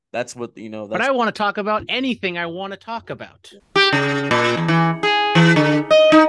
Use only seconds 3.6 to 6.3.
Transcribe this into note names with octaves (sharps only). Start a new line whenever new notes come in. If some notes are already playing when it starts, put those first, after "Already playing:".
G4
C#3
A#2
E2
E3
G#4
E3
D3
D#5
D#4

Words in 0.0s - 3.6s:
that's what you know. That's, but I want to talk about anything I want to talk about.